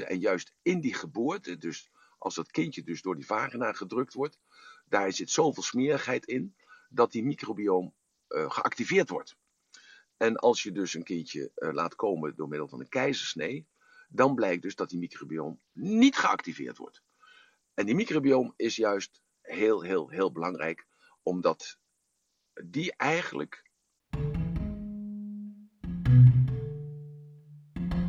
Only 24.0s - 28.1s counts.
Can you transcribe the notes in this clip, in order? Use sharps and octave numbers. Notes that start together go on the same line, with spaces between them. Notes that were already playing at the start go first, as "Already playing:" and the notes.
D3
E3
G#3
F3
B2
C3
D3
F3
F3